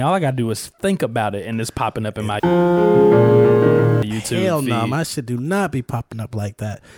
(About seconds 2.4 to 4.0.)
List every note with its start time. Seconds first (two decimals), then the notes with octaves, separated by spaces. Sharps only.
2.43 F3
2.77 G#3
2.94 C#3
3.12 A#2
3.28 C#3
3.44 A#2
3.62 D#3
3.79 A#2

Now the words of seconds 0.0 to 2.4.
All I got to do is think about it, and it's popping up in my